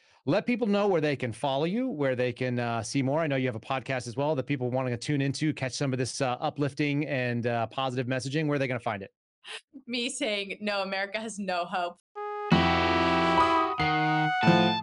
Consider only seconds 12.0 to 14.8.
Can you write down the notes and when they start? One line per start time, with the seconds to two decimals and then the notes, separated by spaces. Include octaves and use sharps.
12.16 G#4
12.52 F2 E4 F#4 G4
13.37 B5 D#6
13.80 D#3 F#5 C7
14.43 A2 F3 A5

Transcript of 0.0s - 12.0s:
let people know where they can follow you, where they can uh, see more. I know you have a podcast as well that people want to tune into, catch some of this uh, uplifting and uh, positive messaging. Where are they going to find it? Me saying no america has no hope.